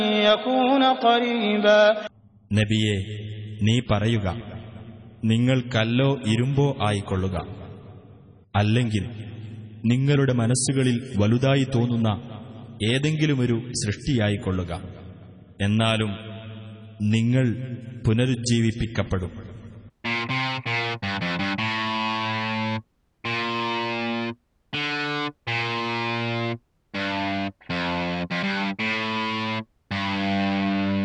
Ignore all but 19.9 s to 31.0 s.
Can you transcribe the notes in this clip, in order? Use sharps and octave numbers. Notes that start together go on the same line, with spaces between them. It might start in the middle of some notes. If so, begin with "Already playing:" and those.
A#2
C3
A#2
G2
F2
G2
A2
A#2
D3
A#2
G2
F2
F2
G2
A2
G2